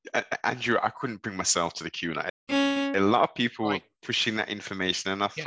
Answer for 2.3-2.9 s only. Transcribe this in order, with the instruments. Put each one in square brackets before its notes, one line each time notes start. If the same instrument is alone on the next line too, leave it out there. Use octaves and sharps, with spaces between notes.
[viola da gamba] C#4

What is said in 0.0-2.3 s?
Andrew, I couldn't bring myself to the QAnon.